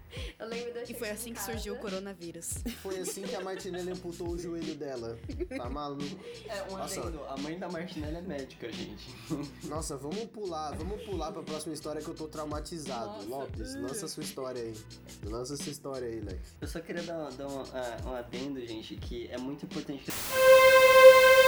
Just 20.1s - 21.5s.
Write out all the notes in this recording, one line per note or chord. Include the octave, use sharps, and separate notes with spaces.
C5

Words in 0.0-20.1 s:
Eu lembro eu E foi assim que casa. surgiu o coronavírus. Foi assim que a Martinelli amputou o joelho dela. Tá maluco? É, um Nossa. adendo. A mãe da Martinelli é médica, gente. Nossa, vamos pular, vamos pular pra próxima história que eu tô traumatizado. Nossa. Lopes, lança sua história aí. Lança sua história aí, Leque. Eu só queria dar, dar um, ah, um adendo, gente, que é muito importante que